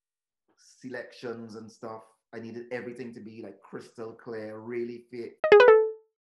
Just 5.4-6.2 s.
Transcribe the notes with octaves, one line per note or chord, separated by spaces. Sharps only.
D#5
G#4
B4
A4